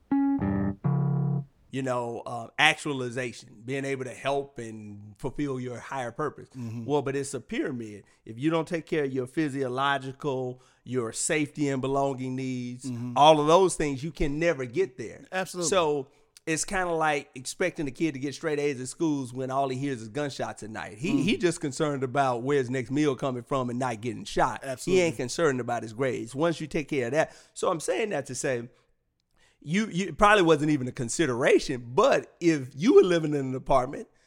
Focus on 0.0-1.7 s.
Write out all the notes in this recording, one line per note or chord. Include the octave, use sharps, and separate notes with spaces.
C#4
E1 G2
C#3 F3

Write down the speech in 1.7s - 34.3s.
You know, uh, actualization, being able to help and fulfill your higher purpose. Mm-hmm. Well, but it's a pyramid. If you don't take care of your physiological, your safety and belonging needs, all of those things, you can never get there. Mm-hmm. Absolutely. So. It's kind of like expecting a kid to get straight A's at schools when all he hears is gunshots at night. He Mm. he just concerned about where his next meal coming from and not getting shot. Absolutely. He ain't concerned about his grades. Once you take care of that, so I'm saying that to say, you you probably wasn't even a consideration. But if you were living in an apartment,